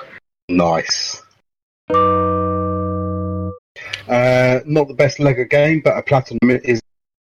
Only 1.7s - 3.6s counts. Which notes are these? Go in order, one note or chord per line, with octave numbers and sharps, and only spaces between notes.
F#2 D#4 B4 D6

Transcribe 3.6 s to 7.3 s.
Uh, not the best Lego game, but a platinum is